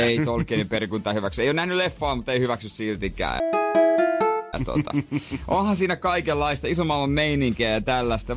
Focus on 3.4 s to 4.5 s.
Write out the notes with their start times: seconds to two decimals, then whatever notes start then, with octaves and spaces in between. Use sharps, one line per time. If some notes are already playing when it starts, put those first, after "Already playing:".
Already playing: E4
3.53 G#4
3.75 E4
3.98 F4
4.21 A4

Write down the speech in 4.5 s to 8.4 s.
Ja tuota, onhan siinä kaikenlaista iso maailman meininkiä ja tällaista.